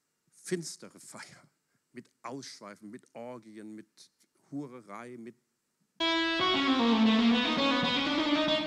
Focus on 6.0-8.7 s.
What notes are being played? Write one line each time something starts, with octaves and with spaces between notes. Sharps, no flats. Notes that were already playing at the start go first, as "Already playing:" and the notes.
Already playing: E4
F#4
C#4
C4
A#3
A3
A3
A#3
B3
D#4
C#4
B3
B3
C#4
D4
D#4
D4
D#4
D#4